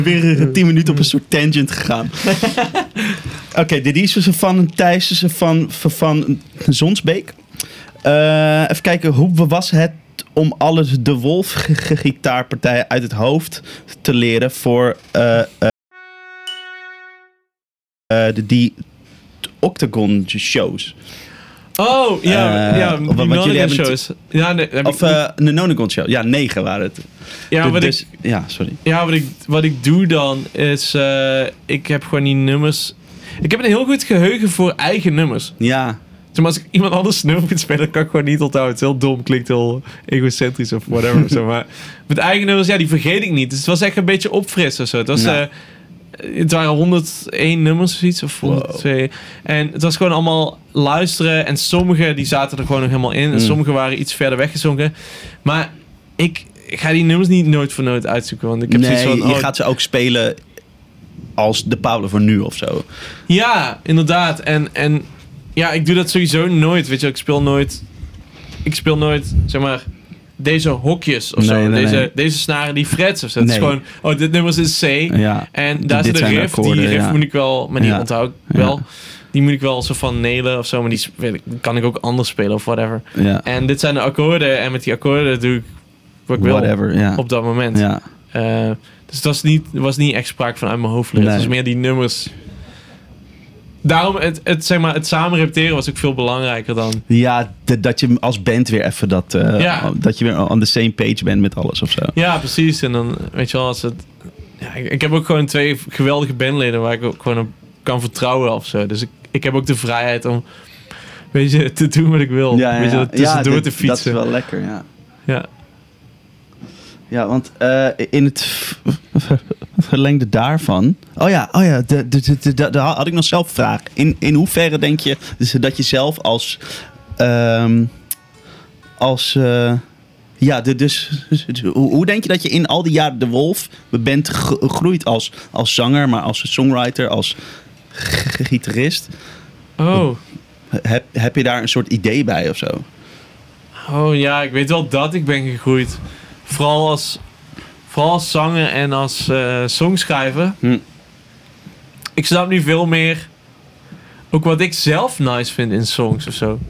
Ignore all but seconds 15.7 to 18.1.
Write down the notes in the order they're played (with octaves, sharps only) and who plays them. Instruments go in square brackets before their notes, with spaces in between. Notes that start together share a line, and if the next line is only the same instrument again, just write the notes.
[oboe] F#4
[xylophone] F#7